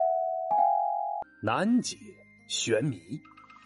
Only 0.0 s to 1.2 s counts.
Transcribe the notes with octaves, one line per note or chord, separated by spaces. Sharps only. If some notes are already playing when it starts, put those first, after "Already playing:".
Already playing: E5 F#5
G#5
F5 G5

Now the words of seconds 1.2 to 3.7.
难解玄谜》，